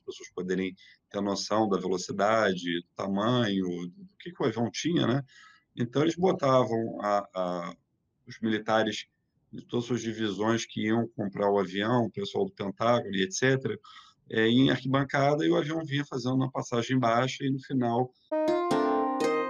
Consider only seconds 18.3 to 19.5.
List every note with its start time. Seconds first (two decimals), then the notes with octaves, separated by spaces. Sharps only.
18.31 D#4
18.48 F4
18.71 A3 C4 D4 A#4
19.20 D#3 C5 D#5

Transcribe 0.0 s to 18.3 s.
pessoas poderem ter noção da velocidade, do tamanho, do que, que o avião tinha, né, então, eles botavam a, a, os militares de todas as divisões que iam comprar o avião, o pessoal do Pentágono e etc., é, em arquibancada e o avião vinha fazendo uma passagem baixa e no final